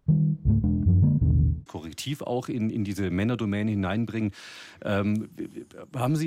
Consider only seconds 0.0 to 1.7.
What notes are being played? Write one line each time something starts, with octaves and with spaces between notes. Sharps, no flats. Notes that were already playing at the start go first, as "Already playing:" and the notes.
D#3 G3
C#2 G#2 A3
E1 G#3 D4
F#2 F3 D4
D3 G#3 A#3
A1 D#2 B2 D3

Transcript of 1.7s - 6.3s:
Korrektiv auch in, in diese Männerdomäne hineinbringen. Ähm, haben Sie